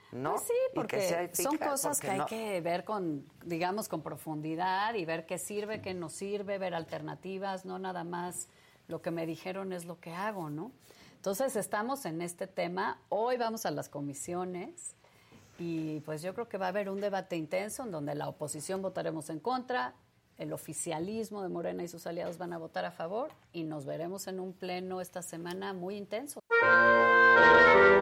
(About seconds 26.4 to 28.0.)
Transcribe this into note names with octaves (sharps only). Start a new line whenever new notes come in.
A#4
A#2 C5
A#2
E2 A#4
A#4
A4
G3 G4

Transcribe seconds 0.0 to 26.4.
¿No? Pues sí, porque son cosas que hay que ver con, digamos, con profundidad y ver qué sirve, qué no sirve, ver alternativas, no nada más lo que me dijeron es lo que hago, ¿no? Entonces estamos en este tema. Hoy vamos a las comisiones y pues yo creo que va a haber un debate intenso en donde la oposición votaremos en contra, el oficialismo de Morena y sus aliados van a votar a favor y nos veremos en un pleno esta semana muy intenso.